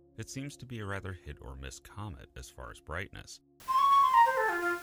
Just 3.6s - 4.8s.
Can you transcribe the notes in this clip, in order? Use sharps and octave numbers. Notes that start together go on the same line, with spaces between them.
C6
C#6
C#6
C6
A#5
C5
A4
F4
F4